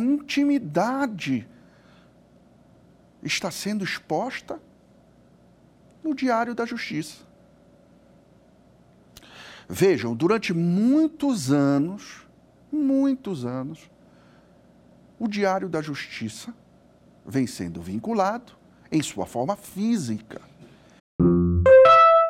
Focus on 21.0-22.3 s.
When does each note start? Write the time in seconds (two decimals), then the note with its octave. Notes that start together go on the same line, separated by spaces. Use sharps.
21.20 F2
21.66 C5
21.85 E5